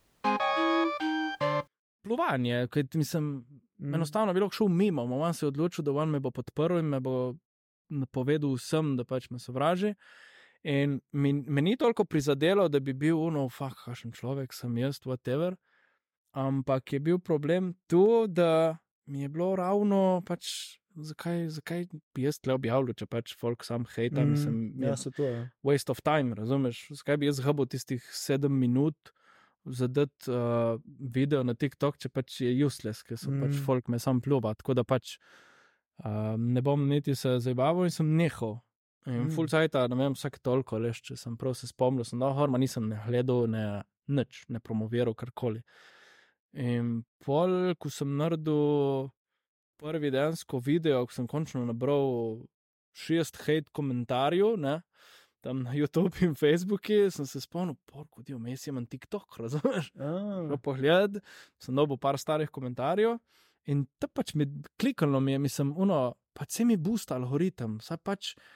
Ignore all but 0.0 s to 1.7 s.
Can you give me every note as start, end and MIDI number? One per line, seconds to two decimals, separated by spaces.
0.24 0.36 56
0.24 0.36 60
0.24 0.38 80
0.40 0.84 73
0.40 0.84 75
0.40 0.51 79
0.40 0.84 80
0.56 0.86 64
0.85 0.97 74
1.00 1.26 63
1.00 1.35 79
1.41 1.60 50
1.41 1.60 72
1.41 1.57 74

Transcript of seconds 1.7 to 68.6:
plovanje, ker mislim, Mm. enostavno bi lahko šel mimo, on se je odločil, da on me bo podprl in me bo povedal vsem, da pač me sovraži. In mi, me ni toliko prizadelo, da bi bil uno, fah, kakšen človek sem jaz, whatever. Ampak je bil problem tu, da mi je bilo ravno pač. Zakaj, zakaj bi jaz tle objavljal, če pač folk sam hejta, mm, mislim, ja, se to je. waste of time, razumeš? Zakaj bi jaz zhabil tistih sedem minut zadeti uh, video na TikTok, če pač je useless, ker so mm. pač Mm. folk me sam pljuva. Tako da pač uh, ne bom niti se zabaval in sem nehal. In mm. Full cajt, ne vem, vsak toliko, leš, če sem prav se spomnil, sem da horma nisem ne gledal, ne nič, ne promoviral karkoli. In pol, ko sem naredil prvi dejansko video, ko sem končno nabral šest hate komentarjev, ne, tam na YouTube in Facebooku, sem se spomnil, porko, dio, mes imam TikTok, razumeš? Ah, Šel pogled, sem dobil par starih komentarjev in to pač mi kliknilo, mi je, mislim, uno, pač se mi boosta algoritem, saj pač